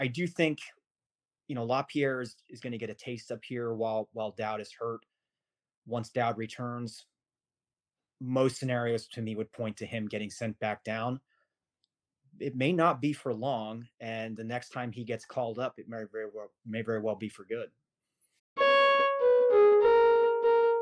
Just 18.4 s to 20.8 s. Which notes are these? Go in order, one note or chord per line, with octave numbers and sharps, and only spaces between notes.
C#5
B4
G#4
A#4
A#4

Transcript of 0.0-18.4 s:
I do think you know, LaPierre is, is going to get a taste up here while while Dowd is hurt. Once Dowd returns, most scenarios to me would point to him getting sent back down. It may not be for long, and the next time he gets called up, it may very well may very well be for good.